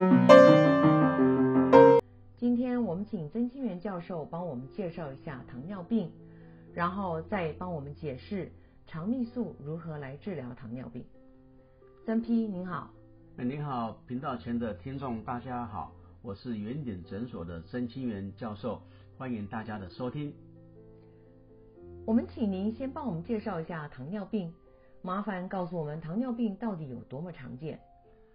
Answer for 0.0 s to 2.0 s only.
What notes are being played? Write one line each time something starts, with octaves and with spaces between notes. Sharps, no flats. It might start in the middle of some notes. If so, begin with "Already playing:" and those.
Already playing: F#3
B2
F#2 C5 D5
D#3
F#2
D#3
F2
C3
C3
F2
C#2 A#4 C5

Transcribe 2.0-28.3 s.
今天我们请曾清源教授帮我们介绍一下糖尿病，然后再帮我们解释肠泌素如何来治疗糖尿病。曾批您好，您好，频道前的听众大家好，我是原点诊所的曾清源教授，欢迎大家的收听。我们请您先帮我们介绍一下糖尿病，麻烦告诉我们糖尿病到底有多么常见。